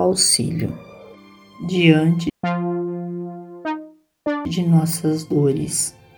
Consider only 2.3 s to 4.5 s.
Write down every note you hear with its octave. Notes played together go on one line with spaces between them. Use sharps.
F3 F4
D#4
D4 D5